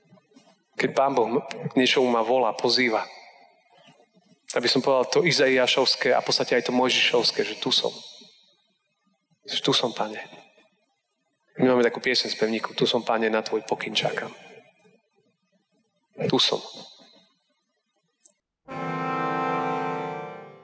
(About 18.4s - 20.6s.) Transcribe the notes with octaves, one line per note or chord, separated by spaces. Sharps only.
A#2 D3 E3 G3 C4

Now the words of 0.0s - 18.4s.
keď Pán Boh k niečomu ma volá, pozýva, aby som povedal to Izaiášovské a v podstate aj to Mojžišovské, že tu som. Že tu som, Pane. My máme takú piesen z pevníku, tu som, Pane, na Tvoj pokyn čakám. Tu som.